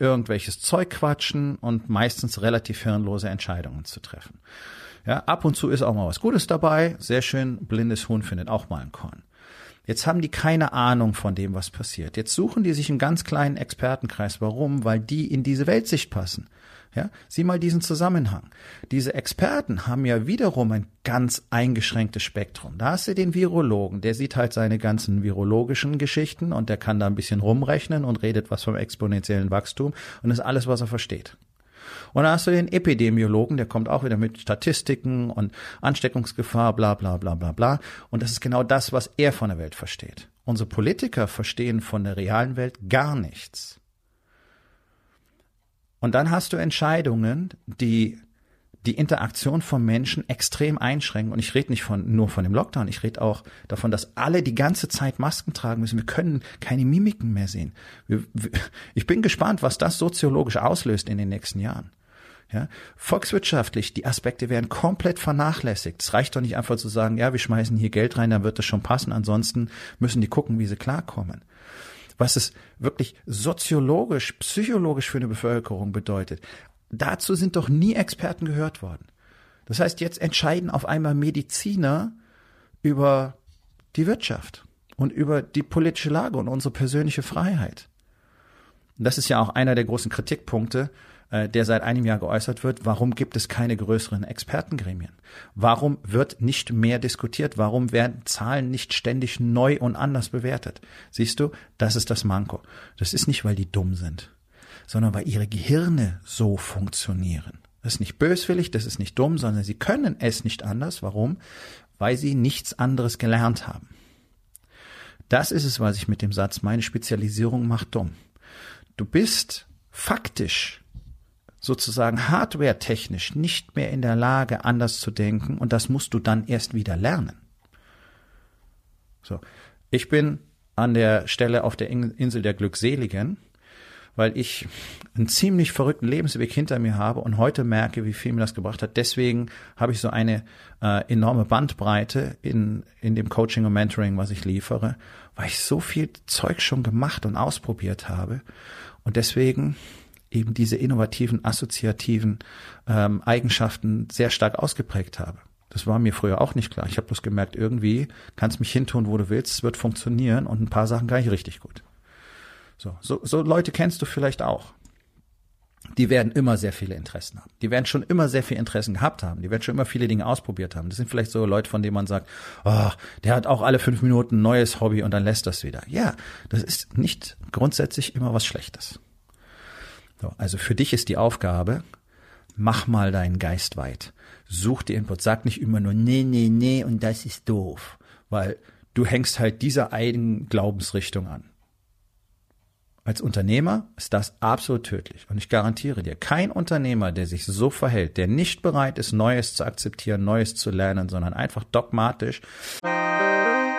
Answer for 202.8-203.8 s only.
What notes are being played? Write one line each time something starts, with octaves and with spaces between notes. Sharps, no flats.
F3 D#4 C5 D#5 G5
G3
A#3
C4